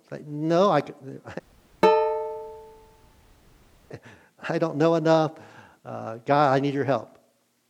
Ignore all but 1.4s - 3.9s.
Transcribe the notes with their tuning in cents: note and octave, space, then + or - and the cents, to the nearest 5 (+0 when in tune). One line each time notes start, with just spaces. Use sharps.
A4 +0 D#5 -20 A5 +40